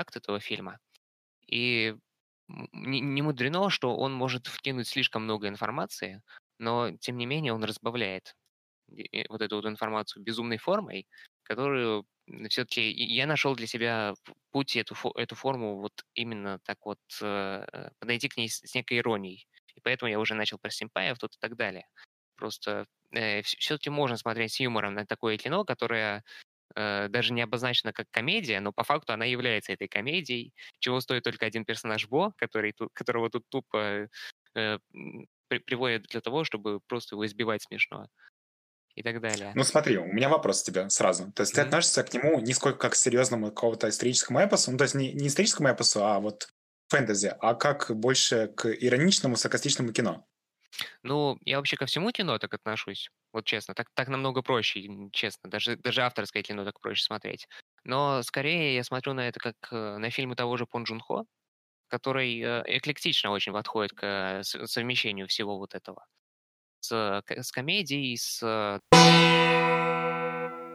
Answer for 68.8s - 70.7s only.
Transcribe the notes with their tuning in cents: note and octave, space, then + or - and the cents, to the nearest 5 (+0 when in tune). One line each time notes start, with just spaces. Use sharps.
E3 +35 B3 +20 B4 +0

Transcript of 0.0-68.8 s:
акт этого фильма. И не, не мудрено, что он может вкинуть слишком много информации, но тем не менее он разбавляет вот эту вот информацию безумной формой, которую все-таки я нашел для себя путь эту, эту форму вот именно так вот э, подойти к ней с некой иронией. И поэтому я уже начал про симпаев тут и так далее. Просто э, все-таки можно смотреть с юмором на такое кино, которое э, даже не обозначено как комедия, но по факту она является этой комедией, чего стоит только один персонаж Бо, который которого тут тупо э, при, приводят для того, чтобы просто его избивать смешно и так далее. Ну смотри, у меня вопрос к тебе сразу. То есть mm-hmm. ты относишься к нему не сколько как к серьезному какого-то историческому эпосу, ну то есть не, не историческому эпосу, а вот фэнтези, а как больше к ироничному, саркастичному кино? Ну, я вообще ко всему кино так отношусь. Вот честно, так, так намного проще, честно. Даже, даже авторское кино так проще смотреть. Но скорее я смотрю на это как э, на фильмы того же Пон Джун Хо, который э, эклектично очень подходит к э, совмещению всего вот этого. С, с комедией, с